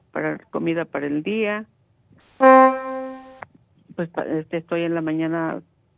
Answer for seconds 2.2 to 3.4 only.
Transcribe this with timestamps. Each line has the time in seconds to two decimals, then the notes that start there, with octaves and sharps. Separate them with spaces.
2.41 C4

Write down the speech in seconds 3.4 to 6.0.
Pues este, estoy en la mañana